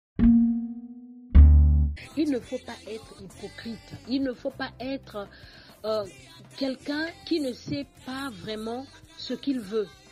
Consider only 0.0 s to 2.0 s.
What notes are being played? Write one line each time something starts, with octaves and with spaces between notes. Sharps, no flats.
A#3 B3
D2 C4